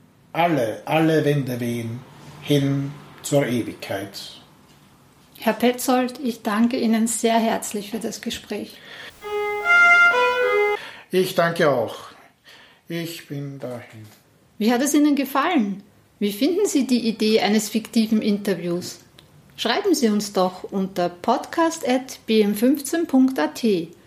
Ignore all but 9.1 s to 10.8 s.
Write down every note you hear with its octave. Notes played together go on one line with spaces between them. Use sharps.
G#4
F5
B4
G#4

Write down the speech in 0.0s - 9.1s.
alle, alle Winde wehen, hin zur Ewigkeit. Herr Petzold, ich danke Ihnen sehr herzlich für das Gespräch.